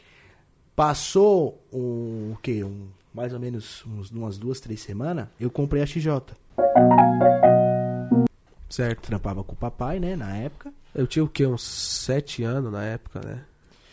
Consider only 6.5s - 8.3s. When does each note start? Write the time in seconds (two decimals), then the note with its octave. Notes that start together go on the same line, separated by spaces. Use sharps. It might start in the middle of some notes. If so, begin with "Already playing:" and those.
6.58 C#5 F5
6.75 B2 F#3 B3 D#5 F#5
6.91 A#5
6.98 F5 G#5
7.20 C#5 F5
7.43 B2 F#3 B3 D#5 F#5
8.11 B2 A#3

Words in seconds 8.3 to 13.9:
Certo. Trampava com o papai, né, na época. Eu tinha o quê? Uns sete anos na época, né?